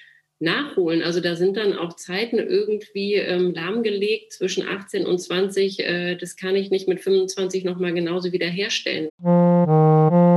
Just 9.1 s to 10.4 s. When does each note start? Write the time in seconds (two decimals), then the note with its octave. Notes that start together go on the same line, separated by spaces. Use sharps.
9.22 F3
9.66 D#3
10.10 F3